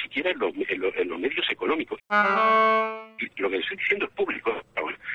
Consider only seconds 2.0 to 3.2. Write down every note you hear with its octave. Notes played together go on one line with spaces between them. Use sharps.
G#3
G3
A3